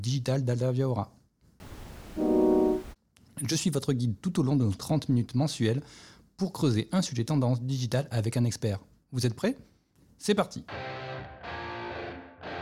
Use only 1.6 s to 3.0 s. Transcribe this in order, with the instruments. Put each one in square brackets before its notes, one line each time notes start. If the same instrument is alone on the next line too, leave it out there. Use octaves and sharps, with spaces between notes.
[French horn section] G3 A#3 B3 D#4 F#4